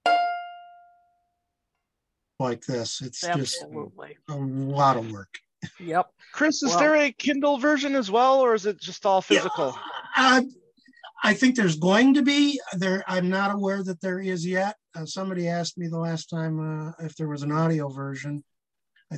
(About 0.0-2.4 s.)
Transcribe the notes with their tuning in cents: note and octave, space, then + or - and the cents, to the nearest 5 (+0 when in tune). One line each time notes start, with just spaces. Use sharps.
F5 +10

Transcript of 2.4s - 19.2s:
like this it's just a lot of work Yep. Chris, is Well- there a Kindle version as well, or is it just all physical? Uh, I think there's going to be there. I'm not aware that there is yet. Uh, somebody asked me the last time uh, if there was an audio version. I